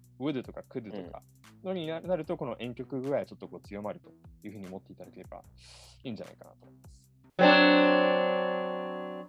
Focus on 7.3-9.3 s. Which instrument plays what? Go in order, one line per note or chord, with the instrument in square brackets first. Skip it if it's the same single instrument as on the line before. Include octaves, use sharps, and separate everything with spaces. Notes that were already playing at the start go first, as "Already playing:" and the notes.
[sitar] F#3 C4 D4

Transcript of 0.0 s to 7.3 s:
would とか could とか のになると、この遠曲具合はちょっとこう強まるというふうに思っていただければいいんじゃないかなと思います。